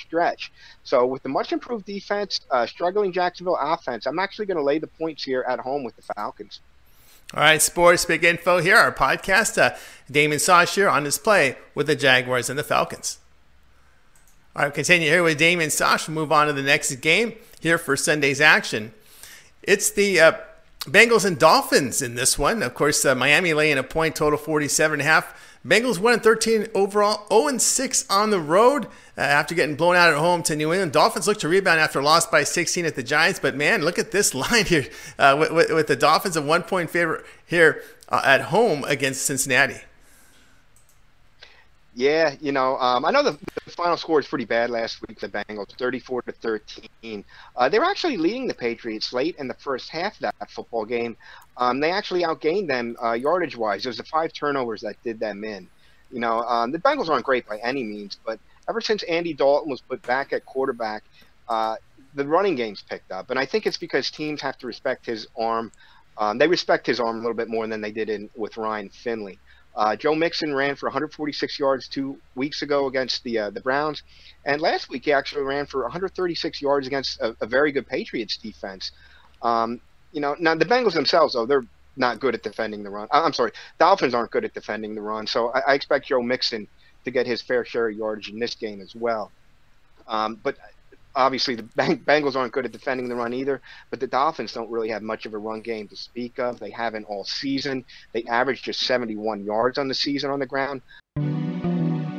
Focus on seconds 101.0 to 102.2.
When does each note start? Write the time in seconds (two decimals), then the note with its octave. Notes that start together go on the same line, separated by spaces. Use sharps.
101.17 D3 F#3 B3 D4 F#4
101.32 D#3
101.48 F3
101.64 F3
101.80 E3
101.96 D#3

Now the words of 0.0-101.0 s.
stretch. So with the much improved defense, uh, struggling Jacksonville offense, I'm actually going to lay the points here at home with the Falcons. All right, Sports Pick Info here. Our podcast, uh, Damon Sosh here on display with the Jaguars and the Falcons. All right, continue here with Damon Sosh. We'll move on to the next game here for Sunday's action. It's the uh, Bengals and Dolphins in this one. Of course, uh, Miami laying a point total 47 and a half. Bengals 1 and 13 overall, 0 and 6 on the road uh, after getting blown out at home to New England. Dolphins look to rebound after loss by 16 at the Giants, but man, look at this line here uh, with, with, with, the Dolphins a one point favorite here uh, at home against Cincinnati. Yeah, you know, um, I know the, final score was pretty bad last week. The Bengals, thirty-four to thirteen. Uh, they were actually leading the Patriots late in the first half of that football game. Um, they actually outgained them uh, yardage-wise. It was the five turnovers that did them in. You know, um, the Bengals aren't great by any means, but ever since Andy Dalton was put back at quarterback, uh, the running game's picked up, and I think it's because teams have to respect his arm. Um, they respect his arm a little bit more than they did in with Ryan Finley. Uh, Joe Mixon ran for 146 yards two weeks ago against the uh, the Browns, and last week he actually ran for 136 yards against a, a very good Patriots defense. Um, you know, now the Bengals themselves, though, they're not good at defending the run. I'm sorry, Dolphins aren't good at defending the run. So I, I expect Joe Mixon to get his fair share of yardage in this game as well. Um, but obviously the Bengals aren't good at defending the run either, but the Dolphins don't really have much of a run game to speak of. They haven't all season. They average just 71 yards on the season on the ground.